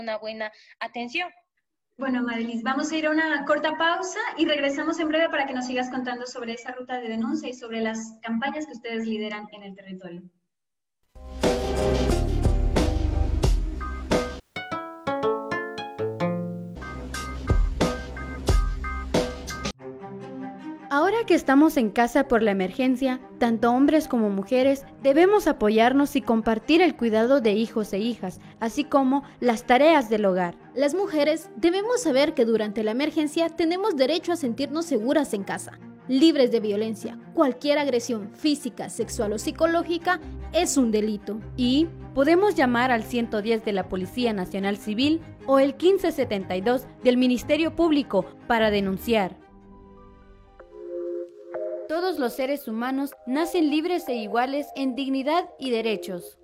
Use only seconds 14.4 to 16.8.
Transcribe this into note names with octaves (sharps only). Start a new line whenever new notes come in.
F#5
E4
C#4
A3
F4
G#5
A2
F3